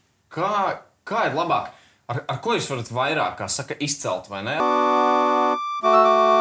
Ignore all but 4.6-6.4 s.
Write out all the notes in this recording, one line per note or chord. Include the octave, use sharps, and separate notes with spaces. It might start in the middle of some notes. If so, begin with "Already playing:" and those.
Already playing: B3 D4 F#4 D6
A3 F#4 D6
E6
D6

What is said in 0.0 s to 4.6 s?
kā, kā ir labāk? Ar, ar ko jūs varat vairāk, kā saka, izcelt, vai ne?